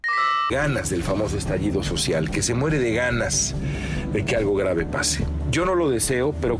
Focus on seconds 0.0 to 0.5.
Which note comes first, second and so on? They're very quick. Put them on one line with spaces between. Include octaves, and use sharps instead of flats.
A#6 D6 B6 E6